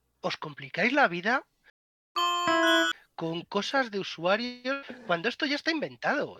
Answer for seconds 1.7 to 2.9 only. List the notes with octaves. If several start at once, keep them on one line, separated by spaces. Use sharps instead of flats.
F4 D6 G7
E4 E6
F#6 G7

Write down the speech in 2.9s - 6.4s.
con cosas de usuarios cuando esto ya está inventado.